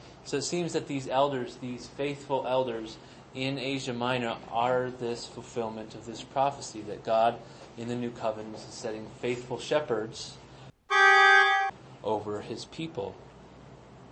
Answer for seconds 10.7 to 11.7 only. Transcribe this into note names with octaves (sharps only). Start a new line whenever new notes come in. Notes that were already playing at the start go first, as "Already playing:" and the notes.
G4 G#4 G5 C#6 D6 G6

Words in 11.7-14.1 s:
over his people.